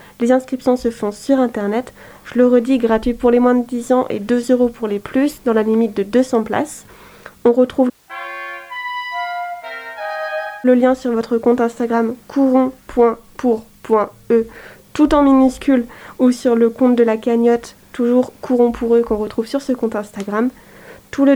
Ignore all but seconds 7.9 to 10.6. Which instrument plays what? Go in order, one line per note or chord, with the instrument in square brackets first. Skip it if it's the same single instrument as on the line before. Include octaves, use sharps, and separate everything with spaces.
[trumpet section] F4 C#5 G5
B5
[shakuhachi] F5
[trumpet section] C4 A#4 [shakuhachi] E5
[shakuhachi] D#5 [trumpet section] G5 G#5